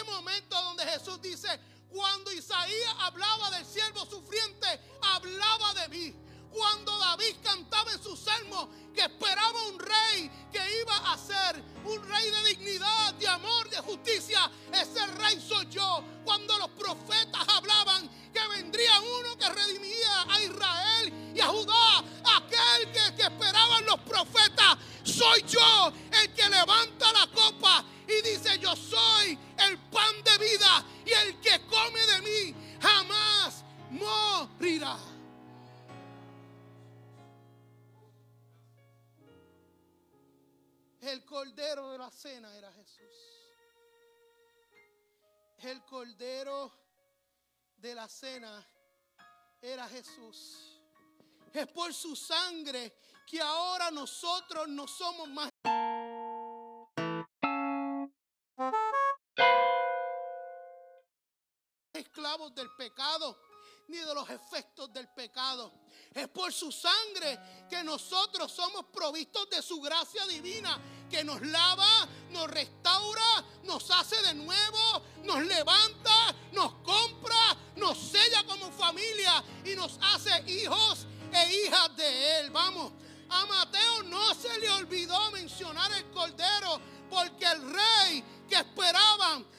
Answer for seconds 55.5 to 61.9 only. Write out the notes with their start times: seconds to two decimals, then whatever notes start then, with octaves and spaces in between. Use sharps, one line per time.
55.65 A#3 A5
56.97 E3 A3
57.43 C#4 F5 G#5 A5 E6
58.59 C4
58.73 A4
58.93 C#5
59.38 B4 C5 F5 A#5 B5